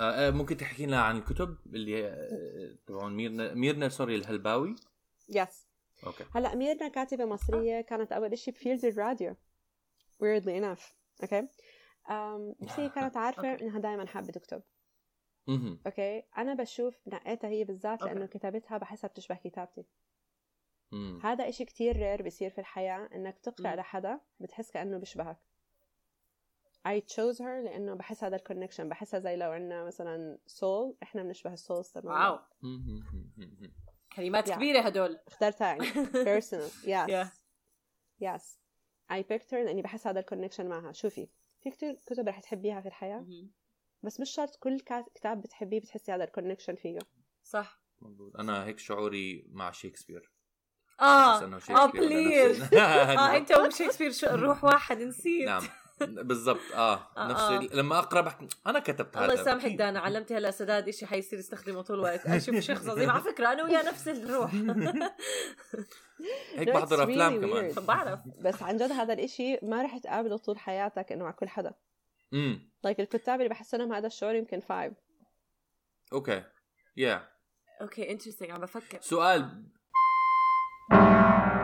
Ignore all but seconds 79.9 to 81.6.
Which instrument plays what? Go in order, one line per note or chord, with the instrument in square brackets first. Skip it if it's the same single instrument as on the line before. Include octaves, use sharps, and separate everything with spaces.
[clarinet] C6
[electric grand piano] B1 G#2 G3 [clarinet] A3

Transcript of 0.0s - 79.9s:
آه، آه، ممكن تحكي لنا عن الكتب اللي آه، تبعون ميرنا ميرنا sorry الهلباوي؟ yes okay هلأ ميرنا كاتبة مصرية كانت أول إشي ب field ال radio. Weirdly enough. okay بس هي كانت عارفة okay. إنها دائما حابة تكتب. okay أنا بشوف نقيتها هي بالذات okay. لأنه كتابتها بحسها بتشبه كتابتي مم. هذا إشي كتير rare بيصير في الحياة إنك تقرأ. لحدا بتحس كأنه بيشبهك I chose her لأنه بحس هذا ال connection بحسها زي لو عنا مثلا soul إحنا بنشبه ال souls تبعنا wow. كلمات Yeah. كبيرة هدول اخترتها يعني personal yes Yeah. yes I picked her لأني بحس هذا ال connection معها شوفي في كتير كتب رح تحبيها في الحياة مهم. بس مش شرط كل كتاب بتحبيه بتحسي هذا ال connection فيه. صح. مضبوط. أنا هيك شعوري مع شكسبير بحس آه آه please آه أنت وشكسبير شو الروح واحد نسيت. نعم. بالضبط آه. آه، نفس آه. لما أقرأ بحكي أنا كتبت هذا. الله يسامحك. دانا علمتي هلا سداد شيء حيصير يستخدمه طول الوقت. أشوف شخص عظيم. على فكرة أنا وياه نفس الروح. هيك بحضر افلام كمان. بعرف. بس عن جد هذا الإشي ما رح تقابله طول حياتك إنه مع كل حدا. امم like الكتاب اللي بحس لهم هذا الشعور يمكن five okay. yeah okay interesting عم بفكر. سؤال